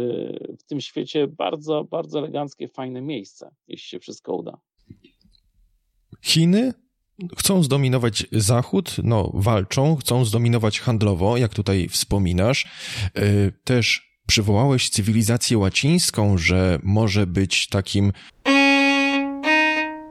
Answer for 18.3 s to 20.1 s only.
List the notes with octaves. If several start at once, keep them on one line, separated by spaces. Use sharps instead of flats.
C#4
D#4